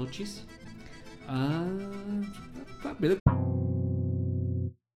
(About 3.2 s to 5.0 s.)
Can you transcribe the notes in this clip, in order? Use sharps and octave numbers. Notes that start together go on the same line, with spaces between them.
F#2 B2 E3 C4